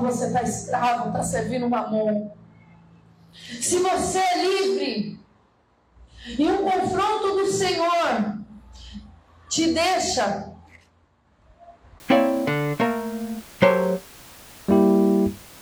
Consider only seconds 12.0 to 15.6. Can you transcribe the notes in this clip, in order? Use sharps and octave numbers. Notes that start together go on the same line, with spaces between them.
A#3 C4 E4 C#5 D5
D3
A3 A#3 A#4
F#3 A3 G4 A#4 C5 C#5
G3 A#3 E4 G4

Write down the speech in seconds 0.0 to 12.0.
você está escravo, está servindo uma mão. Se você é livre, E um confronto do Senhor te deixa